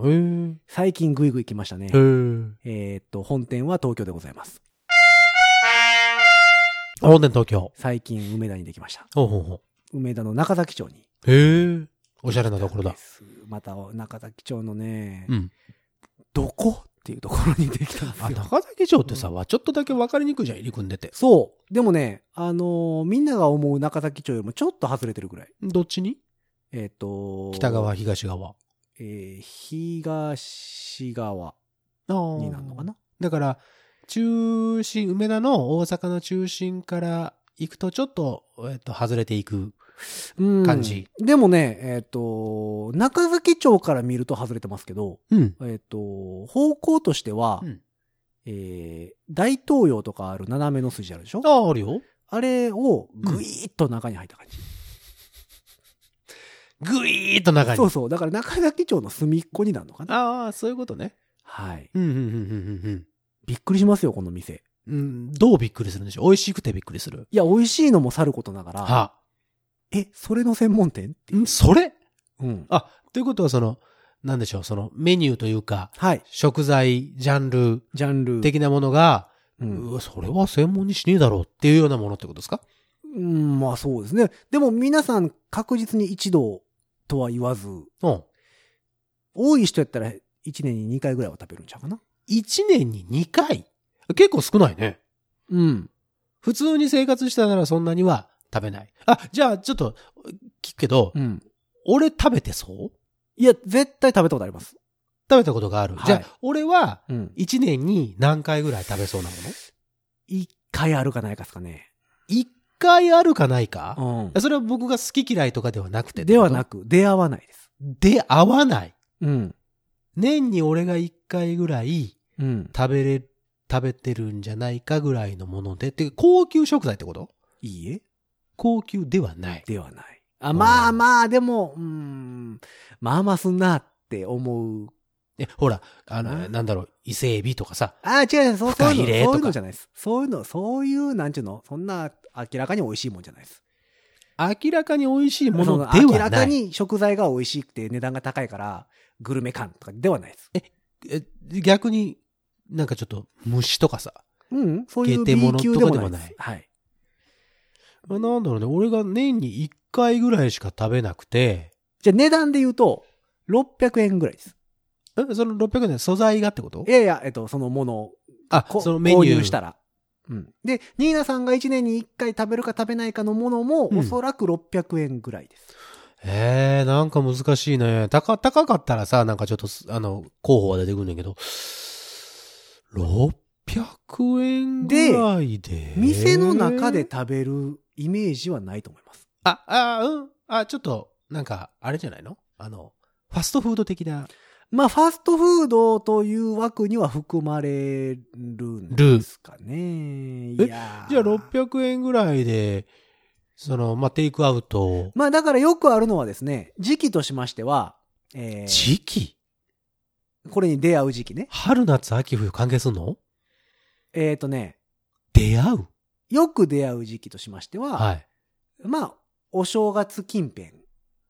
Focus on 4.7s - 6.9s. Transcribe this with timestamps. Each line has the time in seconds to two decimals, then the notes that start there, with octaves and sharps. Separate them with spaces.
4.90 F5
5.35 F#5
5.64 A#3
6.18 F5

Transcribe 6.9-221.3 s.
あ、本店東京。最近梅田にできました。ほうほうほう。梅田の中崎町に。へえ。おしゃれなところだ。また中崎町のね、うん。どこっていうところにできたんですあ、よ。中崎町ってさ、はちょっとだけ分かりにくいじゃん、入り組んでて。そう。でもね、あのーみんなが思う中崎町よりもちょっと外れてるぐらい。どっちに？えーっと、北側、東側。えー東側。になるのかな？だから、中心、梅田の大阪の中心から行くとちょっと、えっと、外れていく。うん感じ。でもね、えーっと、中崎町から見ると外れてますけど、うん。えーっと、方向としては、うんえー大東洋とかある斜めの筋あるでしょ？ああ、あるよ。あれをぐいーっと中に入った感じ。ぐいーっと中に。そうそう。だから中崎町の隅っこになるのかなああ、そういうことね。はい。うん、うん、うん、うん、びっくりしますよ、この店。うん。うん、どうびっくりするんでしょう美味しくてびっくりする。いや、美味しいのもさることながら、はえ、それの専門店って。んそれ？うん。あ、ということはその、なんでしょう、そのメニューというか、はい。食材、ジャンルジャンル。的なものが、う。うんわそれは専門にしねえだろうっていうようなものってことですか？うん、まあそうですね。でも皆さん確実に一度とは言わず、うん。多い人やったら 一年に2回ぐらいは食べるんちゃうかな。1年に2回？結構少ないね。うん。普通に生活したならそんなには食べない。あ、じゃあちょっと聞くけど、うん。俺食べてそう？いや、絶対食べたことあります。食べたことがある。はいじゃあ、俺はうん。1年に何回ぐらい食べそうなもの？1回あるかないかですかね。?1 回あるかないか？うそれは僕が好き嫌いとかではなくて。ん。ではなく。く、出会わないです。で、合わない？うん。年に俺が1回ぐらいうん。食べれ、食べてるんじゃないかぐらいのもので。てか高級食材ってこと？いいえ高級ではない。ではない。あ、まあまあ、でも、うん。まあまあすんなって思う。え、ほら、あの、ななんだろう、伊勢海老とかさ、ああ、違う違う、そういうの、そういうのじゃないです。そういうの、そういう、なんちゅうの、そんな明らかに美味しいもんじゃないです。明らかに美味しいもそのではない。明らかに食材が美味しくて値段が高いから、グルメ感とかではないです。え逆に、なんかちょっと、虫とかさ、うん、そういう B ノ級でもない。とかでもないはい。あなんだろうね、俺が年に1回ぐらいしか食べなくて、じゃあ値段で言うと、600円ぐらいです。え、その600円素材がってこと？いやいや、えっと、そのものをあ、こそのメニュー。購入したら。うん。で、ニーナさんが1年に1回食べるか食べないかのものも、うんおそらく600円ぐらいです。ええなんか難しいね。高、高かったらさ、なんかちょっとす、あの、候補は出てくるんだけど、600円ぐらいで？店の中で食べるイメージはないと思います。あ、あ、うん。あ、ちょっと、なんか、あれじゃないの？あの、ファストフード的な。まあ、ファストフードという枠には含まれるんですかね。いえじゃあ600円ぐらいで、その、まあ、テイクアウト。まあ、だからよくあるのはですね、時期としましては、えー時期？これに出会う時期ね。春夏秋冬関係すんの？えっ、とね、出会う？よく出会う時期としましては、はい。まあ、お正月近辺。